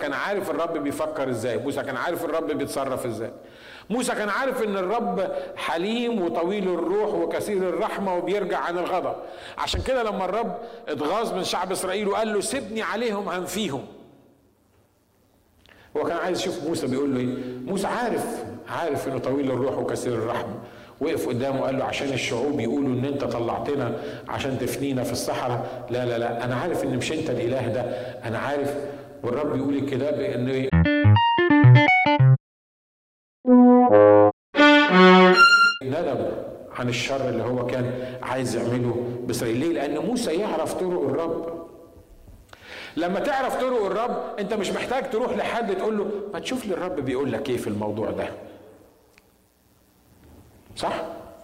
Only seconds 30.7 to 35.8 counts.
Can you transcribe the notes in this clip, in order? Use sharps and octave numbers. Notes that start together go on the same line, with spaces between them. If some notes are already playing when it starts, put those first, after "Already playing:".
E2
D4
G#2
A#5
F4
D4
B2
D4
F#5
D4
C3
B3
G#2
D4
F#3
F6